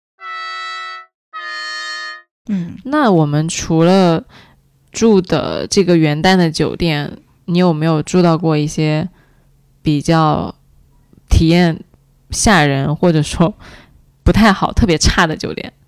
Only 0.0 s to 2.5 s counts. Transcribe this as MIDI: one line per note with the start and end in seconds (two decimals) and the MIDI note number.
0.21 1.01 66
0.21 1.01 76
1.35 2.16 65
1.35 2.16 75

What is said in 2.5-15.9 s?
嗯那我们除了住的这个元旦的酒店，你有没有住到过一些比较体验吓人，或者说不太好、特别差的酒店？